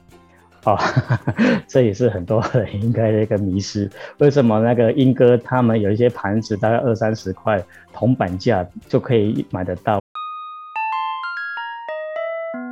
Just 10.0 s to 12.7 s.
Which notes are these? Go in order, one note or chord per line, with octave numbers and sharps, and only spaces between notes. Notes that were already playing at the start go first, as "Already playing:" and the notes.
D#6
A5
C6
F6
G#6
A#5
D#5
E5
B3